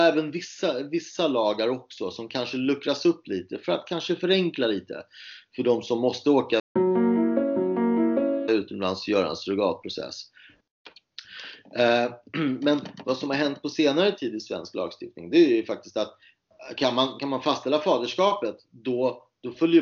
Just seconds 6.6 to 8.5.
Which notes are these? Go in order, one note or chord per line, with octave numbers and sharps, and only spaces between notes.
F#3
A#3
E4
C#4
F#3
A#3
E4
C#4